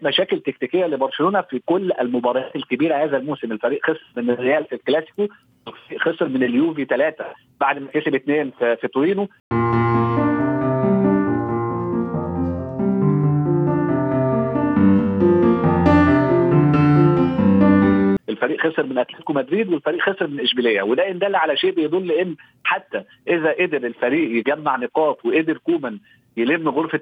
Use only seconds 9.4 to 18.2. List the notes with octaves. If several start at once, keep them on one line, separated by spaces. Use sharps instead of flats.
A#2
A#2
A#3
D4
C3
C3
G3
D4
A#2
A#2
F3
A#3
F2
C4
C3
G3
D3
D3
F3
D4
C3
C3
A#3
D4
G2
G2
F3
A#3
F2
D4
C3
F3
D3
D3
F3
C4
G2
D4
G3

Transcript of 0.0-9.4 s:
مشاكل تكتيكية لبرشلونة في كل المباريات الكبيرة هذا الموسم. الفريق خسر من الريال في الكلاسيكو. خسر من اليوفي ثلاثة بعد ما كسب اثنين في, تورينو